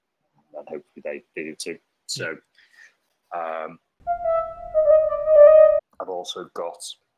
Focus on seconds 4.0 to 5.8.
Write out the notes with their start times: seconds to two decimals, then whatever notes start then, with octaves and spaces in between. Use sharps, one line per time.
4.07 F5
4.24 E5
4.74 D#5
4.85 D5
4.91 D#5
5.08 D5
5.25 D#5
5.36 D5
5.47 D#5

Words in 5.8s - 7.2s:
I've also got